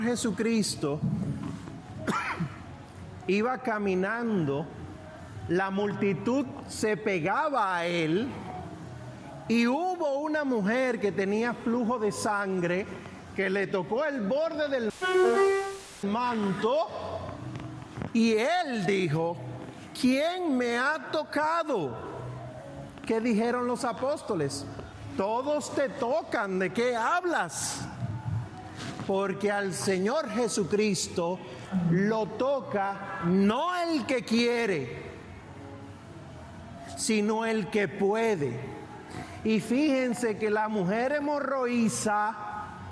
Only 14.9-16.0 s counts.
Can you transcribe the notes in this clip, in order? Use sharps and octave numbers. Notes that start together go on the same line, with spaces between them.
F#4
F#4
A#3
G4